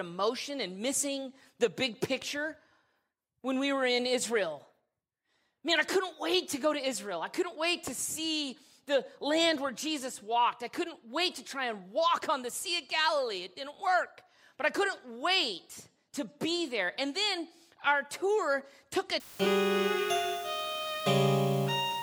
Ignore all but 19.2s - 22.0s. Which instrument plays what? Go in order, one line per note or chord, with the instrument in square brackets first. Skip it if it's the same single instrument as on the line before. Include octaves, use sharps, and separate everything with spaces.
[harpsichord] G3 [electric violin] F#4 G#4
[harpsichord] F5
[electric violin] D#5
[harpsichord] C#3 G3 G#3
[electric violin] A#5